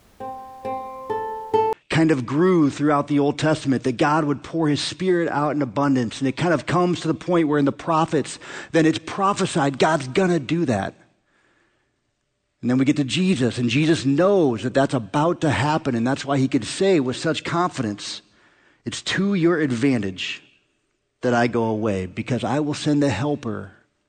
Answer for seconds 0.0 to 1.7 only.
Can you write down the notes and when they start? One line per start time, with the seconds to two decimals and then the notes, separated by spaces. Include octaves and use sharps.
0.20 C4
0.65 C4
1.10 A4
1.54 A4